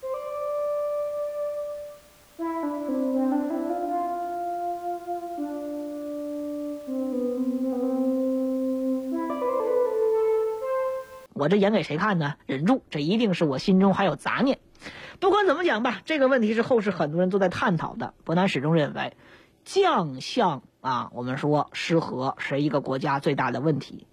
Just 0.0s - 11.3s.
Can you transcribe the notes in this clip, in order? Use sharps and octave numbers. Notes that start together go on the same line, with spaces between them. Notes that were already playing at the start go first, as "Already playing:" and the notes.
C5
D5
E4
D4
C4
C4
D4
E4
F4
F4
D4
C4
B3
C4
C4
B3
C4
E4
D5
B4
C5
A4
B4
A4
A4
C5